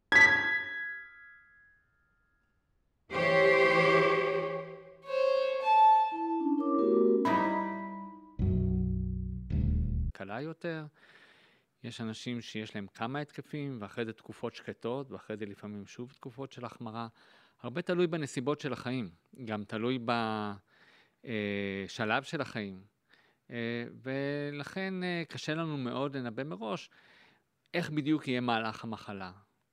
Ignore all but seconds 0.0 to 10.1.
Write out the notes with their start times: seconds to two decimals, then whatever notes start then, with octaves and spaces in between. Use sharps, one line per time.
0.12 G#6 B6
3.12 E3 G4 C5 C#5
5.04 C5 C#5
5.61 A5
6.12 E4 A5
6.40 C#4 D4
6.58 E4 A#4 C#5 D6
6.78 A3 B3 C#4 F#4 G4 A#4
7.25 G3 D#4 E4 B5
8.39 B1 F#2
9.50 D#1 D2